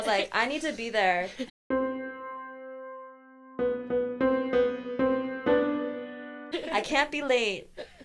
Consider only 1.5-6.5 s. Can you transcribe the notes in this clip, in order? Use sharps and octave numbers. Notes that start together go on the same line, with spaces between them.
C4
B3
B3
C4
B3
C4
B3 D4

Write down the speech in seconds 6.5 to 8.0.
I can't be late.